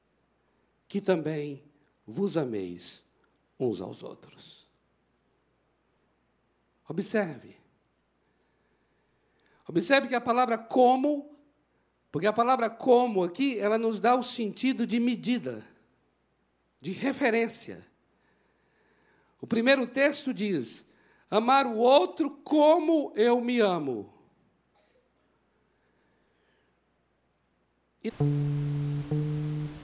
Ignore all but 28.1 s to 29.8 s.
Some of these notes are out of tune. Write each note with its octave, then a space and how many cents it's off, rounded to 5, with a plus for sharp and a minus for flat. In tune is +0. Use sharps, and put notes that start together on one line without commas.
D3 -25
D3 +40